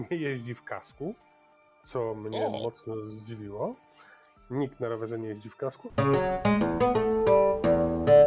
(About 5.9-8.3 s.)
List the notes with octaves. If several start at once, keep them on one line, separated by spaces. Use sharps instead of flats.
C#3
F#3
G#3
E2
B3
A3
G3
E2
D3